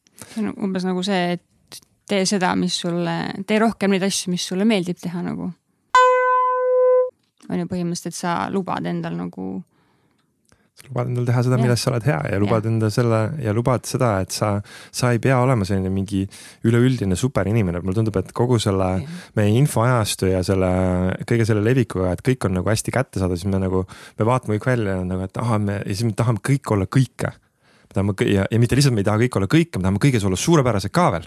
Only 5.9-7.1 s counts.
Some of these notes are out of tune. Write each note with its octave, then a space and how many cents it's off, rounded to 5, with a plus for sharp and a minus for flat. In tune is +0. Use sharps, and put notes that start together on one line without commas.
B4 +40